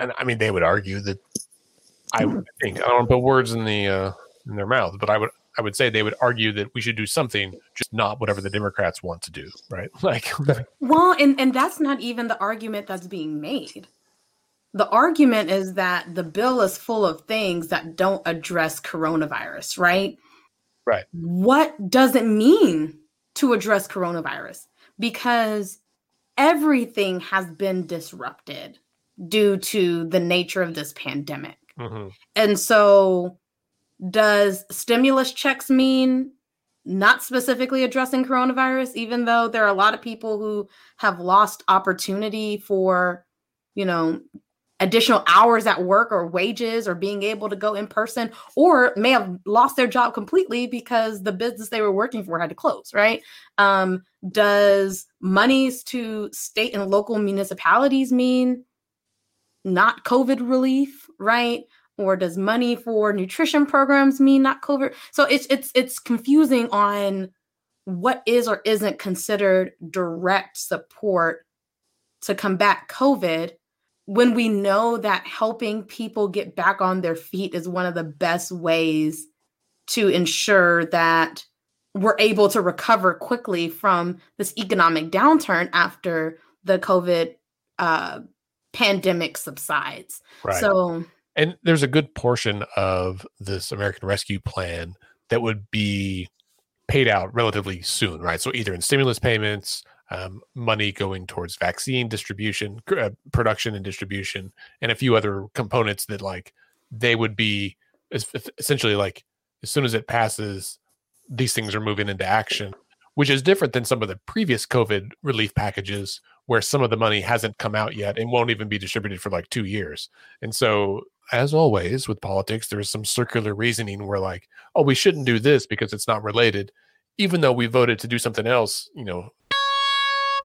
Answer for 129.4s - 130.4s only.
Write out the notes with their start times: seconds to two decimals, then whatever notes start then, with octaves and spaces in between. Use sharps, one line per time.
129.52 C#5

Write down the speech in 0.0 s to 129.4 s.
and I mean, they would argue that I think I don't put words in the uh, in their mouths. But I would I would say they would argue that we should do something, just not whatever the Democrats want to do, right? Like, well, and and that's not even the argument that's being made. The argument is that the bill is full of things that don't address coronavirus, right? Right. What does it mean to address coronavirus because everything has been disrupted due to the nature of this pandemic. Mm-hmm. And so, does stimulus checks mean not specifically addressing coronavirus, even though there are a lot of people who have lost opportunity for, you know, additional hours at work or wages or being able to go in person or may have lost their job completely because the business they were working for had to close right? Um, does monies to state and local municipalities mean not covid relief right or does money for nutrition programs mean not covid so it's it's it's confusing on what is or isn't considered direct support to combat covid when we know that helping people get back on their feet is one of the best ways to ensure that we're able to recover quickly from this economic downturn after the COVID uh, pandemic subsides. Right. So, and there's a good portion of this American Rescue Plan that would be paid out relatively soon, right? So either in stimulus payments, um, money going towards vaccine distribution, uh, production and distribution, and a few other components that like they would be essentially like as soon as it passes, these things are moving into action, which is different than some of the previous COVID relief packages where some of the money hasn't come out yet and won't even be distributed for like two years. And so, as always with politics, there's some circular reasoning where like, oh, we shouldn't do this because it's not related even though we voted to do something else, you know,